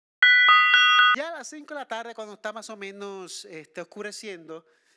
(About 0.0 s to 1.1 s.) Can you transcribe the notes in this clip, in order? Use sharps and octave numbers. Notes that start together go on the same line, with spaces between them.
F#6 B6
D#6
F#6
F#6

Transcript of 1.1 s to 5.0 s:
ya a las 5 de la tarde, cuando está más o menos este, oscureciendo,